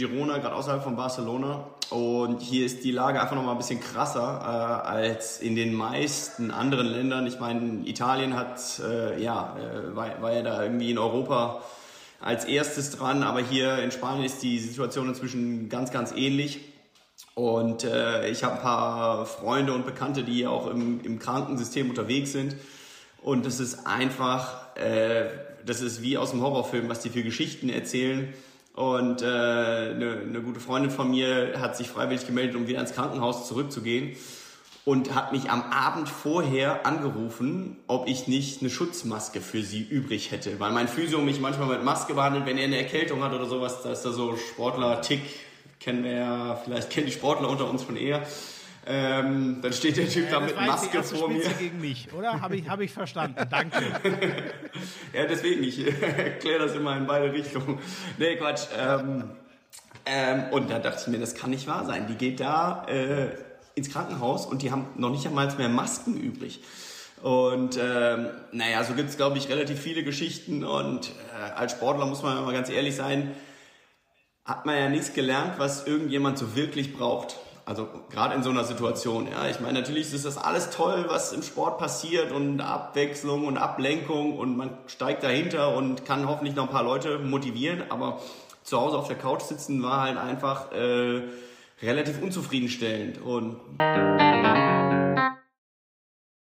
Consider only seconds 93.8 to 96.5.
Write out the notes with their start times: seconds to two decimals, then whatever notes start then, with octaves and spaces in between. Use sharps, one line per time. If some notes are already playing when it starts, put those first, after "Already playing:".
Already playing: D#3 D#4
93.95 G2
94.19 G2 D3 D4
94.32 A#2 A#3
94.43 A2 D#3 A3
94.55 C#3 C#4
94.68 F#2
94.91 F#2
95.17 C4